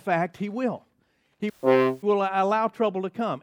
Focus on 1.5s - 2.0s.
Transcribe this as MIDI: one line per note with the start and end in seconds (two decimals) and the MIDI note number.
1.64 1.87 48